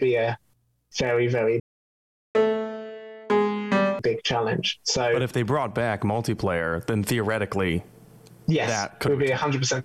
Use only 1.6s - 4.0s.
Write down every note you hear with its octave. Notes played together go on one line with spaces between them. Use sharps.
A3
G#3
G3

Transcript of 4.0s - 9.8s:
big challenge. So, but if they brought back multiplayer, then theoretically, yes, that could be 100%